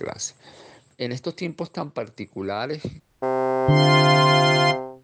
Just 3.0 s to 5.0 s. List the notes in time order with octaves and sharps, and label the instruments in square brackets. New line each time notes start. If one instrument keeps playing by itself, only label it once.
[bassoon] C3
[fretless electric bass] D3 [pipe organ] F4 C6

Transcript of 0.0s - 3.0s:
clase. En estos tiempos tan particulares,